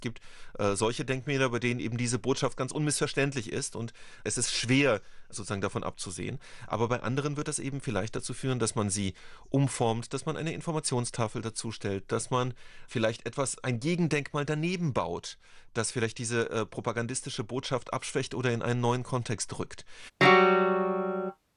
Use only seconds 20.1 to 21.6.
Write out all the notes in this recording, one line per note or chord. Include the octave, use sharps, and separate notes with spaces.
F#3 G3 F#4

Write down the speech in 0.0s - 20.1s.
gibt äh, solche Denkmäler, bei denen eben diese Botschaft ganz unmissverständlich ist und es ist schwer, sozusagen davon abzusehen. Aber bei anderen wird das eben vielleicht dazu führen, dass man sie umformt, dass man eine Informationstafel dazu stellt, dass man vielleicht etwas, ein Gegendenkmal daneben baut, das vielleicht diese äh, propagandistische Botschaft abschwächt oder in einen neuen Kontext rückt.